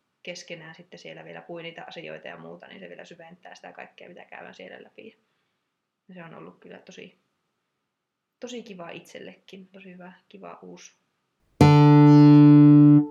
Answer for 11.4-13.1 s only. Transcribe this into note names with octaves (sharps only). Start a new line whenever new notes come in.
D3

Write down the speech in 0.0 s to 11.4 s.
keskenään sitten siellä vielä pui niitä asioita ja muuta, niin se vielä syventää sitä kaikkea, mitä käydään siellä läpi. Ja se on ollut kyllä tosi, tosi kiva itsellekin, tosi hyvä, kiva uusi